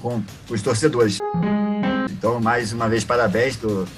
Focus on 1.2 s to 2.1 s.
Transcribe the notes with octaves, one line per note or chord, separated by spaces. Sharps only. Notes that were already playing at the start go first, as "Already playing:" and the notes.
Already playing: G#4
F3
G3 G#3
G3 C4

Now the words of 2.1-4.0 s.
Então, mais uma vez, parabéns do